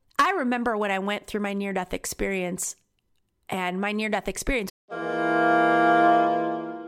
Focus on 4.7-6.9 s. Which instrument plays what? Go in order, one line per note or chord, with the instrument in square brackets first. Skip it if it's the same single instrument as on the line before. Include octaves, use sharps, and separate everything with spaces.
[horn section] E3 G#3 A#3 F4